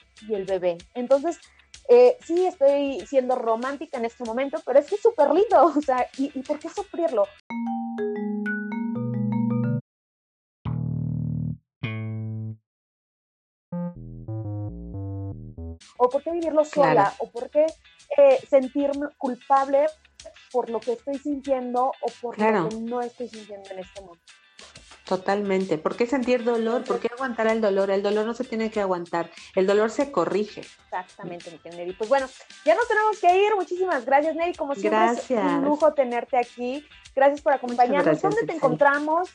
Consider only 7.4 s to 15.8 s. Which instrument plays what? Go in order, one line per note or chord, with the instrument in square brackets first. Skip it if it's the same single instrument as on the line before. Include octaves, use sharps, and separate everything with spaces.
[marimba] A#3
G5
G#4
G#3
F#6
A#3
B2
G#3
A#3
B2
D3
[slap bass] D#1
A2
[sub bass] F3
E1
A2
G#2
A#1
G2
D#1
E2